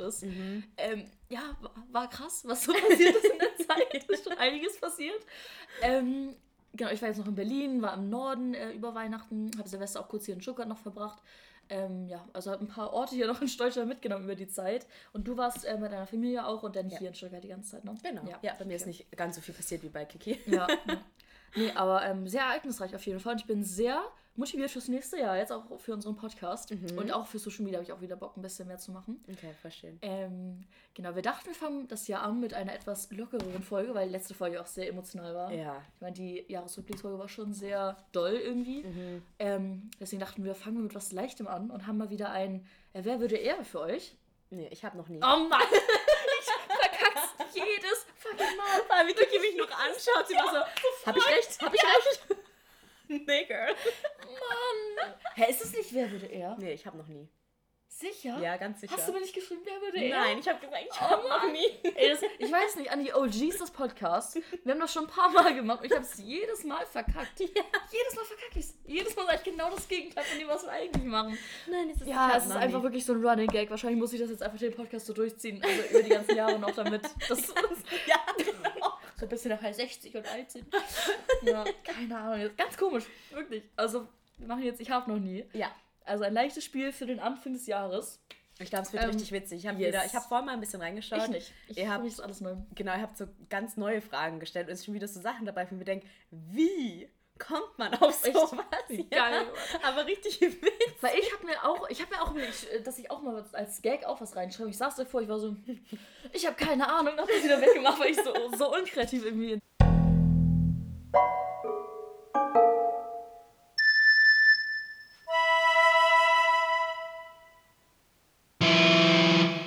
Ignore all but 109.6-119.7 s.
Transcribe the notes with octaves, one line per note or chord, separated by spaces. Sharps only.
E1
C5 D5 E5 F#5 B5 C#6
G#4 A4
D4 C#5 G#5 D6
A4 A#4 F5 A5
A6
E5 B5
F3 E4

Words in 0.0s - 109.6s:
ist. Mhm. Ähm, ja, war- war krass, was so passiert ist in der Zeit. ist schon einiges passiert. Ähm, genau, ich war jetzt noch in Berlin, war im Norden äh, über Weihnachten, habe Silvester auch kurz hier in Stuttgart noch verbracht. Ähm, ja, also habe ein paar Orte hier noch in Deutschland mitgenommen über die Zeit. Und du warst äh, mit deiner Familie auch und dann Ja. hier in Stuttgart die ganze Zeit, ne? Genau. Ja, bei mir ist nicht ganz so viel passiert wie bei Kiki. Ja. ja. Nee, aber ähm, sehr ereignisreich auf jeden Fall. Und ich bin sehr motiviert fürs nächste Jahr, jetzt auch für unseren Podcast. Und auch für Social Media habe ich auch wieder Bock, ein bisschen mehr zu machen. Okay, verstehen. Ähm, genau, wir dachten, wir fangen das Jahr an mit einer etwas lockereren Folge, weil die letzte Folge auch sehr emotional war. Ja. Ich meine, die Jahresrückblicksfolge war schon sehr doll irgendwie. Ähm, deswegen dachten wir, fangen wir mit was Leichtem an und haben mal wieder ein äh, Wer würde er für euch? Nee, ich habe noch nie. Oh Mann! jedes fucking Mal. Weil wie Kiki mich noch anschaut, sie war so, hab ich recht? Hab ich recht? nee, Girl. Mann! Hä, ist es nicht Wer würde er? Nee, ich habe noch nie. Sicher? Ja, ganz sicher. Hast du mir nicht geschrieben, wer würde er? Nein, ich habe gesagt, ich Oh habe noch nie. Ey, das, ich weiß nicht, an die OGs des Podcasts. Wir haben das schon ein paar Mal gemacht und ich habe es jedes Mal verkackt. Jedes Mal verkacke ich es. Jedes Mal sage ich genau das Gegenteil von dem, was wir eigentlich machen. Nein, es ist Ja, es ist einfach wirklich so ein Running Gag. Wahrscheinlich muss ich das jetzt einfach den Podcast so durchziehen, also über die ganzen Jahre noch damit. Das so Ja, genau. ein bisschen nach 60 und alt sind. Ja, keine Ahnung. Ganz komisch, wirklich. Also, wir machen jetzt Ich habe noch nie. Ja. Also ein leichtes Spiel für den Anfang des Jahres. Ich glaube, es wird Ähm, richtig witzig. Ich habe yes. ich habe vorhin mal ein bisschen reingeschaut. Ich nicht. Ich ihr habt, mich alles neu. genau, ihr habt so ganz neue Fragen gestellt und es sind schon wieder so Sachen dabei, von mir denke, wie kommt man auf Echt? sowas? Ja, geil. aber richtig witzig. Weil ich habe mir auch, ich habe mir auch, überlegt, äh, dass ich auch mal als Gag auch was reinschreibe. Ich saß davor, ich war so, ich habe keine Ahnung, hab das wieder weggemacht, weil ich so, so unkreativ irgendwie in